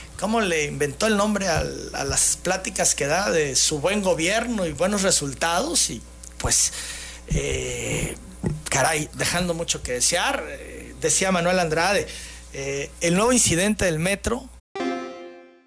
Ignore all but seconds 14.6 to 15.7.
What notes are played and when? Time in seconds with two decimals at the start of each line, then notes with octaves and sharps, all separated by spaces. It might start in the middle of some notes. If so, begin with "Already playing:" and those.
14.76 G4
14.80 C4 F4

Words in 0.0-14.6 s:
cómo le inventó el nombre a, las pláticas que da de su buen gobierno y buenos resultados y pues, eh, caray, dejando mucho que desear. Eh, decía Manuel Andrade, eh, el nuevo incidente del metro,